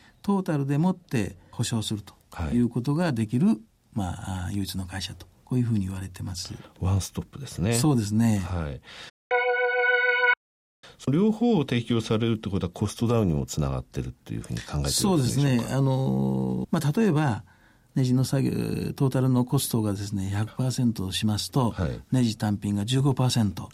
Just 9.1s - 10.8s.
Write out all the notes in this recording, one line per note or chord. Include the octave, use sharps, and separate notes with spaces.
B4 F#5